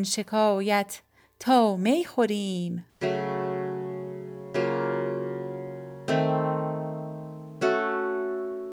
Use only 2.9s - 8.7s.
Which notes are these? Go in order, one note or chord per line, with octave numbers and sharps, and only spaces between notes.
C#3 F#3 A3
C#3 F#3 A#3 F4
D#3 A3 C4
A3 C#4 F#4 A4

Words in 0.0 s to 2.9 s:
شکایت تا می خوریم